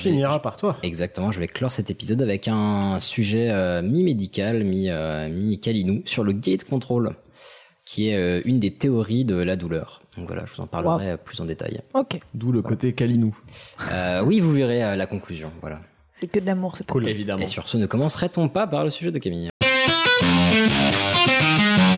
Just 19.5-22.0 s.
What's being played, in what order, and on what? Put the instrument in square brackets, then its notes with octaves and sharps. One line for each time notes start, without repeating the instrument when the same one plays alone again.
[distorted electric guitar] C4
E4
B4
F2
A3
C#2
G2
F4
C4
D#3
G#3
F#2